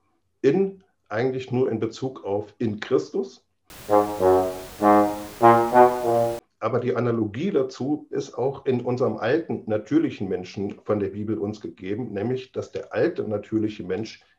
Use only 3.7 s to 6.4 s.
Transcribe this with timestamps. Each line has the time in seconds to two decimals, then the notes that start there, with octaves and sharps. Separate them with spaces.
3.89 G#2
4.19 F#2
4.81 G#2
5.42 A#2
5.73 B2
6.04 A#2